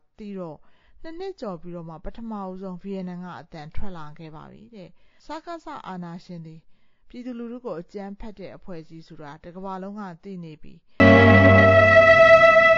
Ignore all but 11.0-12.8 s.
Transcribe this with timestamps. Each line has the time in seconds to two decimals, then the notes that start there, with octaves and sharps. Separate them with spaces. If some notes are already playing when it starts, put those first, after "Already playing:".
Already playing: G2 G3 A#3 C#4 E5
11.31 E5